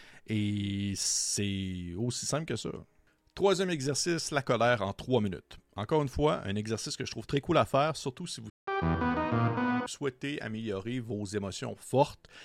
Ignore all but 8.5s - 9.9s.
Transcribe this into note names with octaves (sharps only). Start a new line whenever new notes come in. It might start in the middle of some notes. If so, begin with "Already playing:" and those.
G4
E2
B3
D#4
A#2
B3